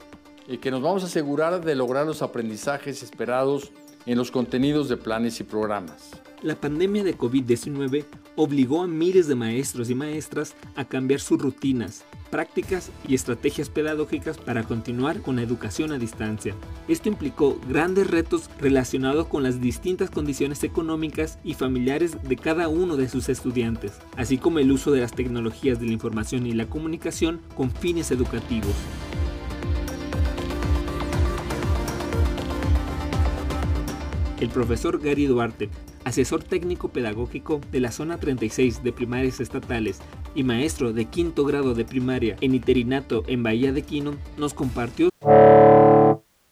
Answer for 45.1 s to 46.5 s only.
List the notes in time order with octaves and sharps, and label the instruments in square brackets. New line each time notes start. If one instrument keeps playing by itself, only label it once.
[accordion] A2 D3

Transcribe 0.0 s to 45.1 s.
y que nos vamos a asegurar de lograr los aprendizajes esperados en los contenidos de planes y programas. La pandemia de COVID-19 obligó a miles de maestros y maestras a cambiar sus rutinas, prácticas y estrategias pedagógicas para continuar con la educación a distancia. Esto implicó grandes retos relacionados con las distintas condiciones económicas y familiares de cada uno de sus estudiantes, así como el uso de las tecnologías de la información y la comunicación con fines educativos. El profesor Gary Duarte, asesor técnico pedagógico de la zona 36 de primarias estatales y maestro de quinto grado de primaria en interinato en Bahía de Quino, nos compartió